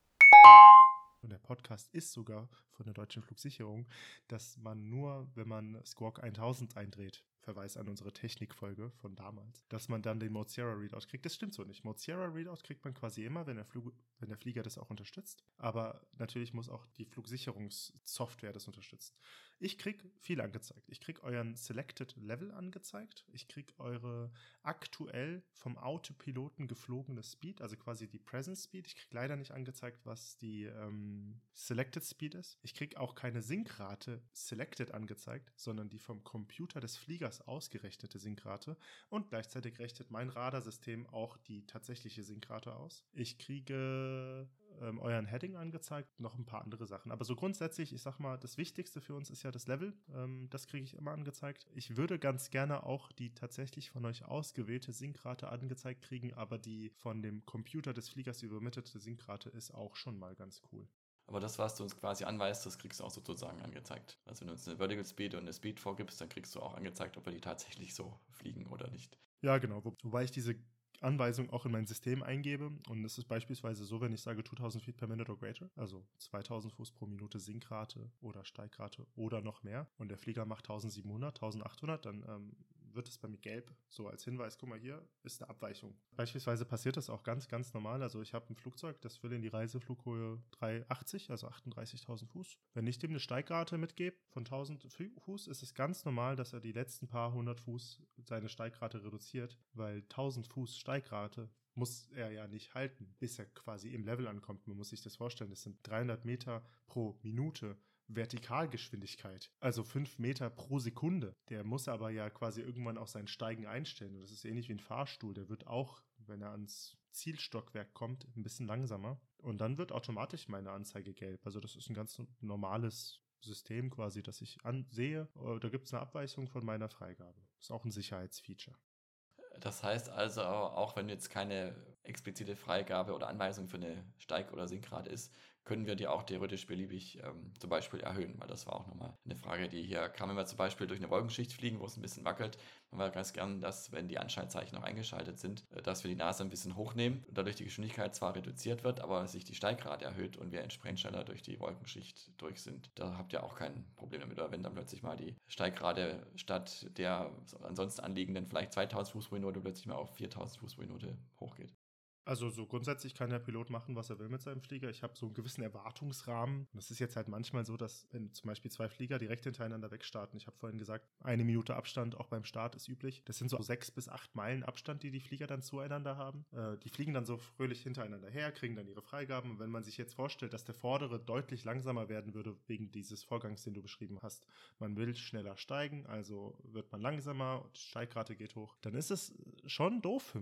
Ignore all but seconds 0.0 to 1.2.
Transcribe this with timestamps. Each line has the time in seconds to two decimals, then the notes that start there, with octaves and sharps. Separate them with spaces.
0.21 C#7
0.33 G#5
0.44 C6